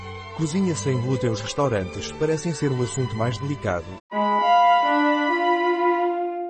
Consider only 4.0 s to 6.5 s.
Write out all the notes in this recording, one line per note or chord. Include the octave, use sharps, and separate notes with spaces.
G#3 B5
F5
D4
F4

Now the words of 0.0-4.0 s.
Cozinha sem glúten Os restaurantes parecem ser o assunto mais delicado,